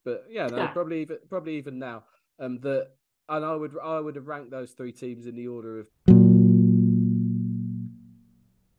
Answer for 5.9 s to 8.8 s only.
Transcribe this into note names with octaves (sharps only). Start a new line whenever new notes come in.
A#2 F#3